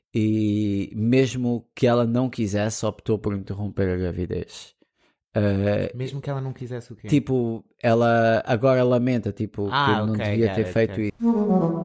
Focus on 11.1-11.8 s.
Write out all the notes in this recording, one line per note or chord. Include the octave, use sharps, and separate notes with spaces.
A#3
G#3
F#3
E3